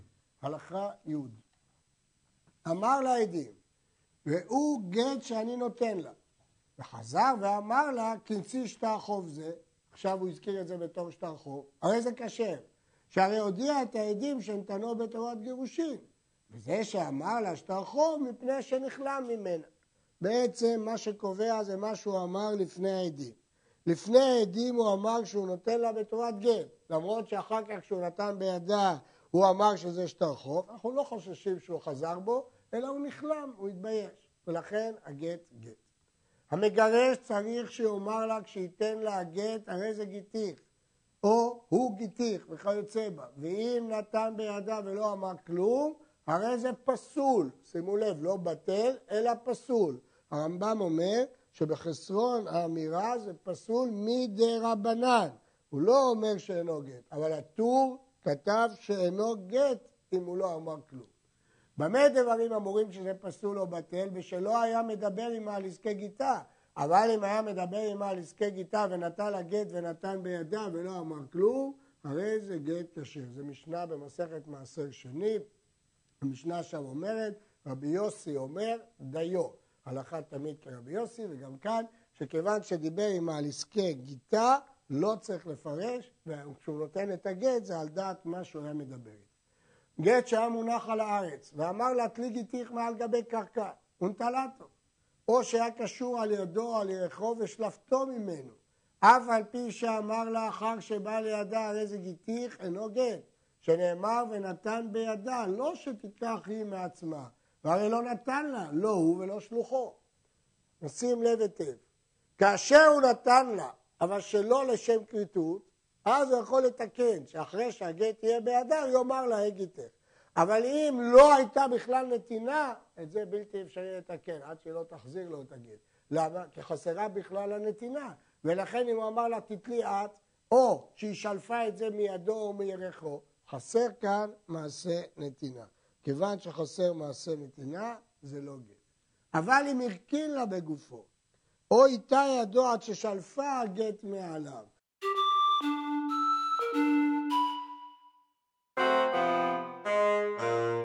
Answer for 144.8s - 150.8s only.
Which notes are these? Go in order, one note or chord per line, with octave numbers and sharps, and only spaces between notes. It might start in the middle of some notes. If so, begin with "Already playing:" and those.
G4
D6
D4
E6
A#4
D4
B5
F#3 A3 C4 F#4
C3 F3 B3
G#3
A#2